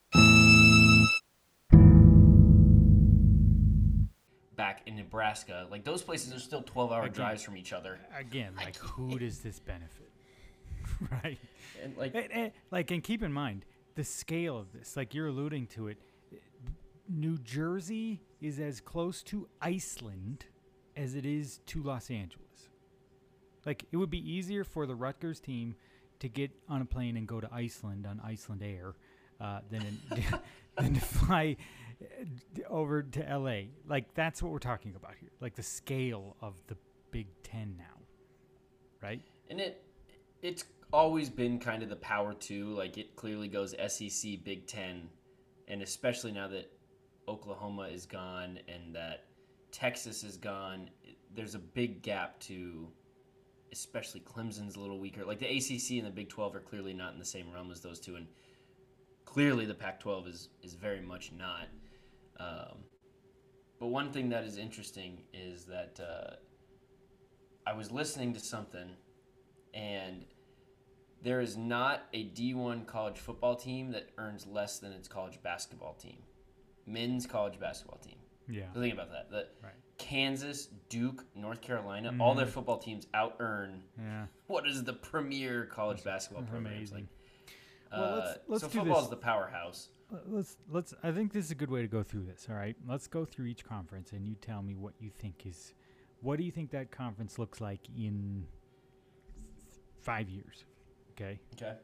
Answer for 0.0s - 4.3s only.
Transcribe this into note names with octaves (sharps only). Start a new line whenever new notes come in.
E2 A2 E6 E7
G1 D#2 G#2 E3